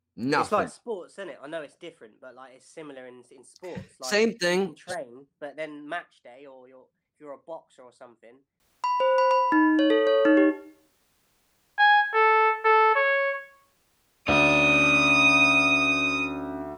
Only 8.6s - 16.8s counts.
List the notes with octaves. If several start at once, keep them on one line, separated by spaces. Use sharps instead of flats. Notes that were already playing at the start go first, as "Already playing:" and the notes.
B5
C5
B5
B5
D#4
C#5
A4
C#5
D#4
G4
G#5
A4
A4
C#5
D2 C#4 D5 D#6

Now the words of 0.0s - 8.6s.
Nothing. It's like sports, isn't it? I know it's different, but like it's similar in in sports. Like, Same thing. train, but then match day or you're if you're a boxer or something,